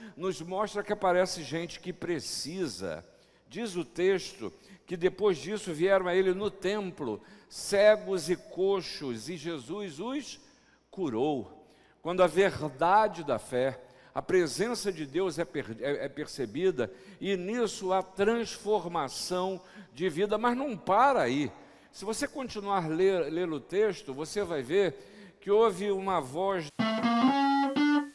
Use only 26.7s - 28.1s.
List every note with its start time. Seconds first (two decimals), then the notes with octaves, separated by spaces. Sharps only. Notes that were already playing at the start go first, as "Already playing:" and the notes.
26.80 A3
27.03 A#3
27.21 C4
27.28 C#4
27.77 D4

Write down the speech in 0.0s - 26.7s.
nos mostra que aparece gente que precisa. Diz o texto que depois disso vieram a ele no templo cegos e coxos, e Jesus os curou. Quando a verdade da fé, a presença de Deus é, per, é, é percebida e nisso há transformação de vida, mas não para aí. Se você continuar a ler, ler o texto, você vai ver que houve uma voz